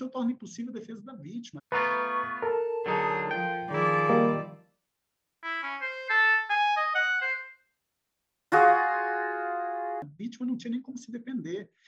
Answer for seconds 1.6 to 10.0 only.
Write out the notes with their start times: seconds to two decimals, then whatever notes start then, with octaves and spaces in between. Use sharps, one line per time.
1.72 A3 B3 F4 B4 A#5 C#6
2.42 A4 A#4 A5
2.86 D3 F#3 D#4 G#4
3.31 F3 G5
3.70 D#3 F3 E4 G#4 D5
4.09 G3 A#3 D#5
5.44 E4
5.63 C#4
5.81 C5
6.10 A4
6.50 G#5
6.77 D#5
6.95 F#5
7.21 C5
8.52 F4 F#4 G#4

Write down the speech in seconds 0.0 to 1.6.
ou torna impossível a defesa da vítima.